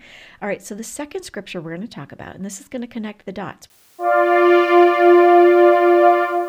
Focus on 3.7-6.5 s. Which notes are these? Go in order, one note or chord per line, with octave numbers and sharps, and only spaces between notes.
F4 D5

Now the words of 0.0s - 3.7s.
All right, so the second scripture we're going to talk about and this is going to connect the dots.